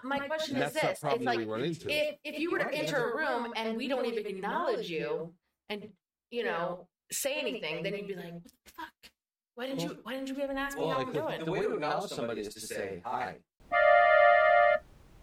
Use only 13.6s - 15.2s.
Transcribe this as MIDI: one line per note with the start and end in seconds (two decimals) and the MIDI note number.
13.72 14.75 74
13.72 14.75 75
13.72 14.75 77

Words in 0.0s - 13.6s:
My question is this: It's like we run if if you were to enter a room and we don't even acknowledge you and you know say anything, then you'd be like, "What the fuck? Why didn't you? Why didn't you even ask me Well, how like I'm the, doing?" the way to acknowledge somebody is to say, hi,